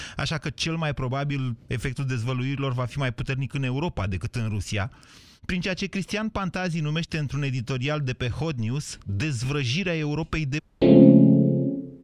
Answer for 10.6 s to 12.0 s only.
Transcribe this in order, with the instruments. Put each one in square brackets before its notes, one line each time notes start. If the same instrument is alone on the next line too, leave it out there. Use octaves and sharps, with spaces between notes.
[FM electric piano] C#3 F3 G#3 A3 C4 C#4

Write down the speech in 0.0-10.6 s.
așa că cel mai probabil efectul dezvăluirilor va fi mai puternic în Europa decât în Rusia, prin ceea ce Cristian Pantazi numește într-un editorial de pe Hot News dezvrăjirea Europei de